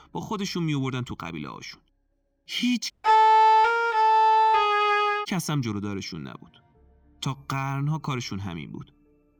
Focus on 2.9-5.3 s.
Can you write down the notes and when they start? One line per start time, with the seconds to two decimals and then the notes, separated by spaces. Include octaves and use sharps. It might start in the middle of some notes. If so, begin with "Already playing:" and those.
3.05 A4
3.64 A#4
3.94 A4
4.54 G#4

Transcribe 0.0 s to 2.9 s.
با خودشون میوردن تو قبیله هاشون هیچ